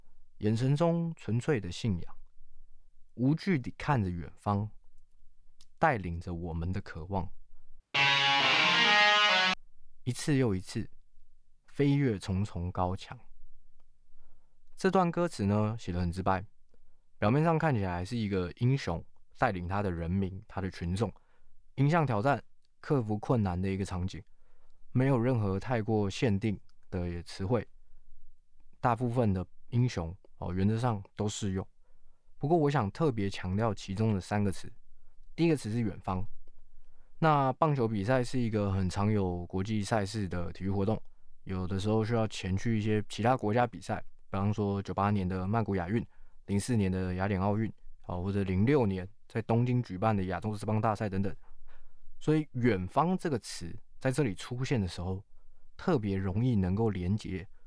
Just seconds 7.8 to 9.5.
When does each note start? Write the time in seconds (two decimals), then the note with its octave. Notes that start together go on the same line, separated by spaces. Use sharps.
7.95 C#3
8.40 C3
8.51 D#3
8.62 F3
8.73 A#3
8.84 G#3
9.29 F#3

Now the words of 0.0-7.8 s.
眼神中纯粹的信仰，无惧地看着远方，带领着我们的渴望，